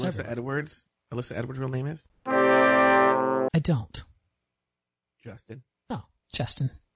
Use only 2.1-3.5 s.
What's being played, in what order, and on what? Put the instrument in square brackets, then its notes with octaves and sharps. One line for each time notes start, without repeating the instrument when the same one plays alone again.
[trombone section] A2 C3 [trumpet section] C4 G4 D5